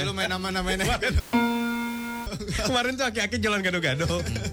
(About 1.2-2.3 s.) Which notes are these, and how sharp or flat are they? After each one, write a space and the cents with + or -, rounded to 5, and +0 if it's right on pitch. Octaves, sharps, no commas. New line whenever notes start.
A#3 +15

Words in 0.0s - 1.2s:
lu main nama nama main